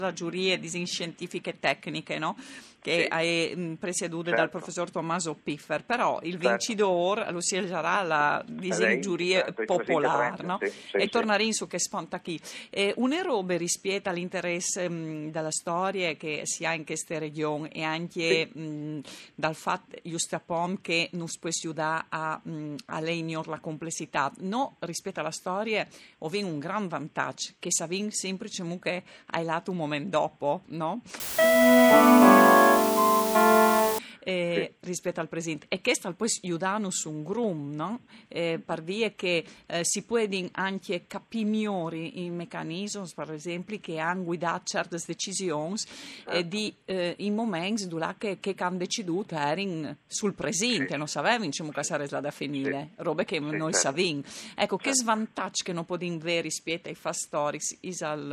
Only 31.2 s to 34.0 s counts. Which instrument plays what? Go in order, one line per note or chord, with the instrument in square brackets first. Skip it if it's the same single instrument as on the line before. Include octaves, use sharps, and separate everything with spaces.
[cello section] B3 [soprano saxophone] E5
[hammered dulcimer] A3 D4 D6 [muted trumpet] A4
[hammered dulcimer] G3 F#5 C#6 [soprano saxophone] F4 [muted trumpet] C#5
[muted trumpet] C6
[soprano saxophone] A3 [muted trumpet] F4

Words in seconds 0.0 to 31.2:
la giuria di scientifiche e tecniche, no? Che sì. è presieduta certo. dal professor Tommaso Piffer, però il certo. vincitore lo si sarà la giuria certo, popolare, no? sì, sì, e tornare su che sponta qui. Eh, una roba rispetto all'interesse mh, della storia che si ha in queste regioni e anche mh, dal fatto, giusto che non si può aiutare a, mh, a legnare la complessità, no, rispetto alla storia, ho un gran vantaggio che Savin sempre comunque hai lato un momento dopo, no?